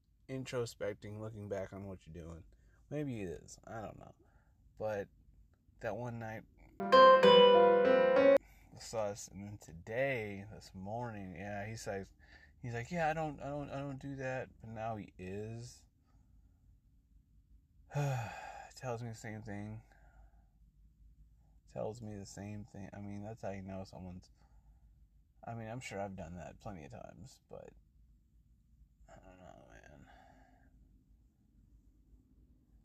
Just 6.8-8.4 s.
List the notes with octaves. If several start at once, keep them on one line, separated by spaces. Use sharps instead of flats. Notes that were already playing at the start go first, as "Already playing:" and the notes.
Already playing: G3 F4
C4 C5
G3 B4
F4
C4
C#4